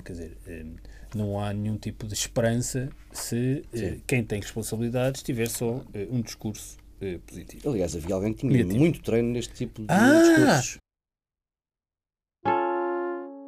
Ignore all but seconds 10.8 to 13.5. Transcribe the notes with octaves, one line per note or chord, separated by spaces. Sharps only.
C#4 F4 A4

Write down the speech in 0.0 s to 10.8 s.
Quer dizer não há nenhum tipo de esperança se eh, quem tem responsabilidades tiver só eh, um discurso eh, positivo. Aliás, havia alguém que tinha Negativo. muito treino neste tipo de ah, discursos.